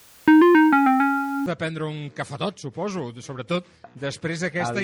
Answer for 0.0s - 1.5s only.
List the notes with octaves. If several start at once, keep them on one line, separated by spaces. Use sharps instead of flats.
D#4
F4
D#4
C#4
C4
C#4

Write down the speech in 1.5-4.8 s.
de prendre un cafetot, suposo, sobretot després d'aquesta